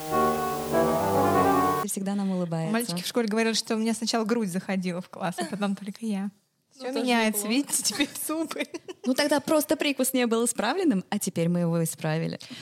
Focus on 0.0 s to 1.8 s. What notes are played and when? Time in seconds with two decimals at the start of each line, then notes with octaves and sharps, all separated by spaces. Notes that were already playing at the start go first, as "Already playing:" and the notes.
Already playing: D#3
0.11 D#2 F#4
0.31 D3
0.52 D#2
0.72 E3 E4
0.86 D#4
0.93 G2
1.00 D4
1.13 D3 C#4
1.23 F4
1.34 F#2 F#4
1.44 G4
1.54 D3 F#4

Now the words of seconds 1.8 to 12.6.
и всегда нам улыбается. Мальчики в школе говорили, что у меня сначала грудь заходила в класс, а потом только я. Все ну, меняется, видите, теперь зубы. Ну тогда просто прикус не был исправленным, а теперь мы его исправили.